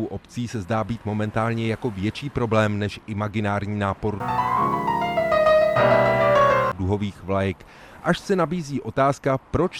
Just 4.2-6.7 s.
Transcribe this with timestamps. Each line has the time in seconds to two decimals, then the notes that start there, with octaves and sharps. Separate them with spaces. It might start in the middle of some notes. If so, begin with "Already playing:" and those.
Already playing: C#2 B2 F#3 B3
4.28 A5
4.38 B5
4.48 C6
4.57 D#2 C#3 F3 G#3 C#6
4.73 B5
4.87 A#5
5.01 F5
5.17 E5
5.32 D#5
5.46 D#5
5.61 E5
5.76 C2 B2 G3 A#3 D#5
5.91 E5
6.06 E5
6.21 D5
6.35 C#5
6.50 C5